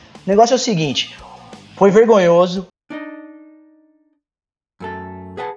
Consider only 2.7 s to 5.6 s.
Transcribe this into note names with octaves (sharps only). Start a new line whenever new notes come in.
D4 D#4 D#5
F#2 A3 A4
G#4 B4 F#5 G#5 A5